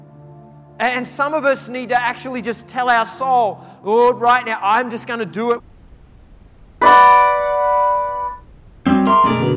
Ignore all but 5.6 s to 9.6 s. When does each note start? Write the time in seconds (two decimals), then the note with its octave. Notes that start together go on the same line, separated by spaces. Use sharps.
6.81 B4 D5 F#5
8.86 F#3 G3 C4
9.07 A#4 E5 C6 D6
9.24 F#2 B2 G#3 A3 D5
9.39 D3 B3 F#4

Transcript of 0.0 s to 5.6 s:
And some of us need to actually just tell our soul, Lord, right now, I'm just going to do it.